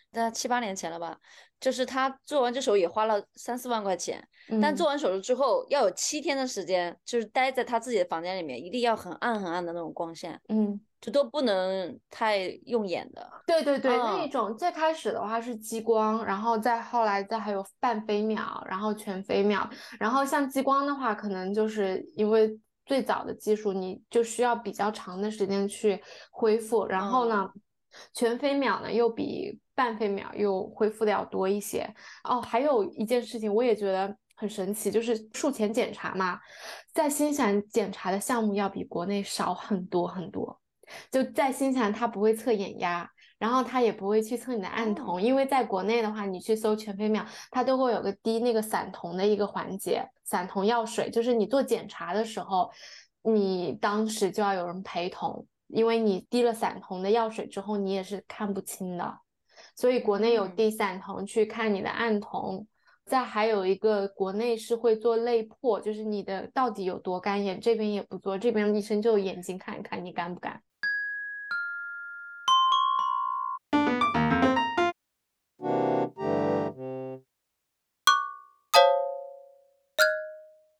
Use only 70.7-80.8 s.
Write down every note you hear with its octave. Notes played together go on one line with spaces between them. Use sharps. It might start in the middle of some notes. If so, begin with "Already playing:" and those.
G#6
F6
C6
C#6
B5
D4
B3
D6
D#2
F2
C4
A#5
F4
C3 E3 A#3 D4 F#4
G2 D3 E3 A3 G4 A#5
C3
C#6 D6 F#6
C5 C#5 F5 A5 D#6
D#5 F6 F#6 G#6